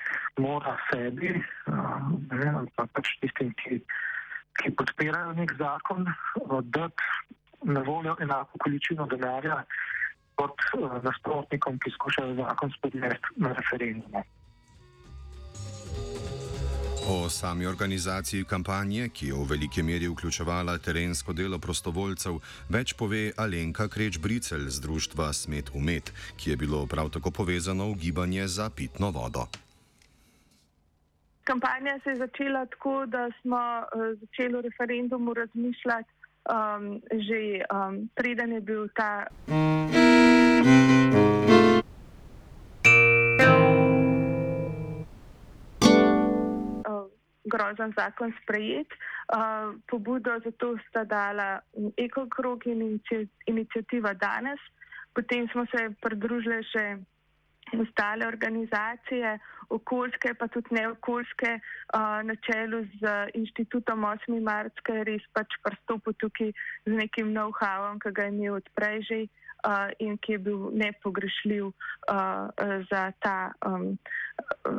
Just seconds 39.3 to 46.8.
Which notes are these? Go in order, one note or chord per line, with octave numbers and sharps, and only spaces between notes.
D#3
B3 E4 A#4
C3 C4 B4
G#2
A3 F4
A#2 D7 E7
A2 D#3 E3 C4
G3 A3 B3 D4 C#6 D6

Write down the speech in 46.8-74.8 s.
Uh, grozen zakon sprejet. Uh, pobudo za to sta dala Ekokrog in inicijativa danes. Potem smo se pridružili še ostale organizacije, okoljske pa tudi neokoljske, uh, na čelu z inštitutom 8. marca, ki je res pač prstopil tukaj z nekim know-howom, ki ga je imel odprej že. Uh, in ki je bil nepogrešljiv uh, za ta um,